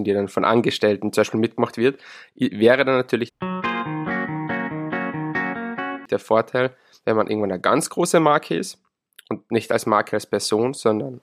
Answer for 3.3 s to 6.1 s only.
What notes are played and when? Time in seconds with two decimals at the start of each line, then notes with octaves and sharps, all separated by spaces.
3.42 F#3
3.64 A#3 F4 G#4 C5
3.86 D#3
4.06 F#3 A#3 C#4 F#4
4.28 D#3
4.49 F#3 A#3 C#4 F#4
4.71 D#3
4.92 F#3 A#3 C#4 F#4
5.14 D#3
5.35 F#3 A#3 C#4 F#4
5.56 A#3
5.78 C#4 F#4